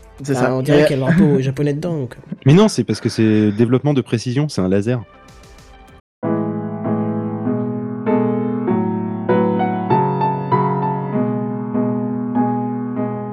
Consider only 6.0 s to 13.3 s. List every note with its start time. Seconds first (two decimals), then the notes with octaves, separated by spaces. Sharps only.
6.23 A2 E3 G#3 B4
6.84 A2 E3 G#3
7.45 B2 G#3
8.06 B2 G#3 A4
8.67 A2 F#3
9.29 A2 F#3 B4
9.59 F#5
9.90 C#3 F#3 A5
10.21 A5
10.52 C#3 F#3 B5
10.82 A5
11.13 B2 G#3
11.74 B2 G#3
12.35 B2 G#3 G#5
12.96 B2 G#3